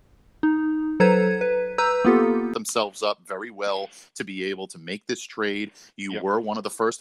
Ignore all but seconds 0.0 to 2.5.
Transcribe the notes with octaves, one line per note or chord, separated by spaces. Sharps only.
D#4
F#3 A4 B4 C5 A#5 G#6
B4
B4 A#5 E6 G6
A#3 B3 F4 G4 A4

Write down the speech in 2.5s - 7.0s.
themselves up very well to be able to make this trade. You Yep. were one of the first,